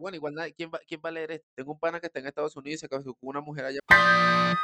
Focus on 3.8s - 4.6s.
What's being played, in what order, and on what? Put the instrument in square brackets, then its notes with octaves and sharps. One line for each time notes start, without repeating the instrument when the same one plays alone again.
[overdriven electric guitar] F3 D5 [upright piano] C6 A6 B6 [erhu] D#6 [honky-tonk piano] G6